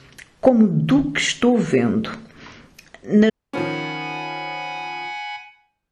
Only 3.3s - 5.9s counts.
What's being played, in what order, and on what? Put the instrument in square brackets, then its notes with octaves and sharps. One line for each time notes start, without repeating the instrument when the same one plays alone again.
[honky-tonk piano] D#3 F3 C#4 [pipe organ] F#5 G#5 B5